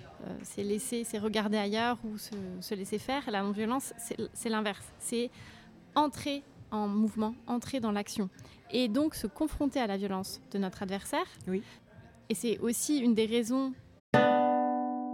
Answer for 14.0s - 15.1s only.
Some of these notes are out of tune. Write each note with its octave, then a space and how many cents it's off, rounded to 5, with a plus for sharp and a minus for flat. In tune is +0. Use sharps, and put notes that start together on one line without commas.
B3 +10 D4 +15